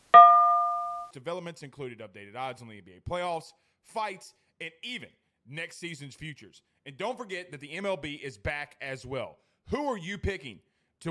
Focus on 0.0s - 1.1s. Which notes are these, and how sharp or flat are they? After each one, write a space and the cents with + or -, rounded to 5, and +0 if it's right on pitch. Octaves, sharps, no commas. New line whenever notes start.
F5 +0 D6 +40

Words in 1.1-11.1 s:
developments, including updated odds on the NBA playoffs, fights, and even next season's futures. And don't forget that the MLB is back as well. Who are you picking to